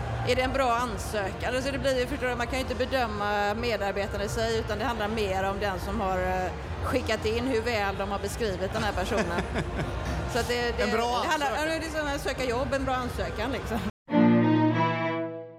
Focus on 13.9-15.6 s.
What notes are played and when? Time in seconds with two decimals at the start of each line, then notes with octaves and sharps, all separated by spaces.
14.10 A#2 F3 D4
14.42 D#4
14.73 E3 E4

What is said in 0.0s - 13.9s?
är det en bra ansökan? Alltså det blir, förstår du, man kan ju inte bedöma medarbetarna i sig utan det handlar mer om den som har eh, skickat in hur väl de har beskrivit den här personen. Så att det, det, En bra det handlar, ansökan. ja, det är som att söka jobb, en bra ansökan liksom.